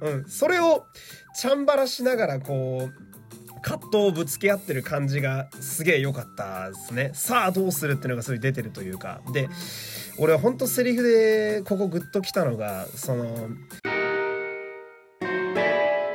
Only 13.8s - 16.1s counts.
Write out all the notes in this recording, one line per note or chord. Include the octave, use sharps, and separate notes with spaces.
G4 A#4 D#5 F#5
F#3 F#4 C5
G#4 D5 E5 G#5 B5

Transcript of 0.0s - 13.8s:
うん。それを、チャンバラしながら、こう、葛藤をぶつけ合ってる感じがすげえ良かったですね。さあどうするっていうのがすごい出てるというか。で、俺はほんとセリフでここグッときたのが、その、